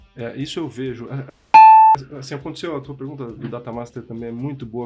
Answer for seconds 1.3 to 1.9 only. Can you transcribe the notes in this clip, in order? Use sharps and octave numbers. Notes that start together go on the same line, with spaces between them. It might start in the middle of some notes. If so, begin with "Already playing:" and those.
A5